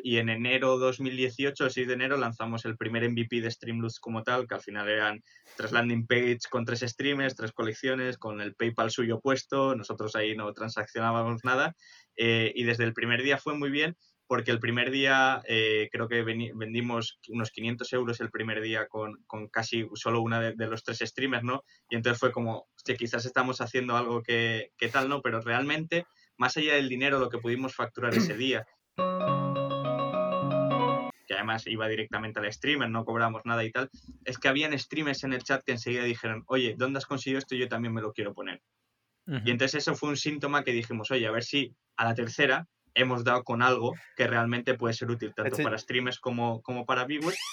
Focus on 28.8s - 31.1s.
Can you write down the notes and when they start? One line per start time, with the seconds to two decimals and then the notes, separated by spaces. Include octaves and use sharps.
28.98 F#3 C#5
29.20 D#5
29.27 C#3 C#5
29.56 C#3 C#5
29.70 C#5
29.84 B3 D#5
29.99 C#5
30.13 F#3 D#5
30.32 C#5
30.42 C#3
30.51 D#5
30.70 B3 C#5
30.79 B4
30.88 C#5